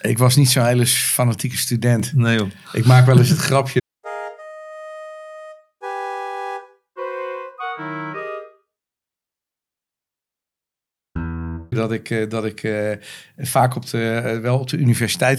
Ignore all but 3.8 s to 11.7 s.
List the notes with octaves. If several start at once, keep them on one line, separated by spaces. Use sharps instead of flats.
G#4 A#4 D#5 F5
D#5
G4 B4 G#5
F#4 B4 C5
A#4 F#5 C#6 D#6
D#3 F#3 D#4 E4 A#4
G4 G#4 A#4 D#5
E2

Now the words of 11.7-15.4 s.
dat ik, eh, dat ik eh, vaak op de, eh, wel op de universiteit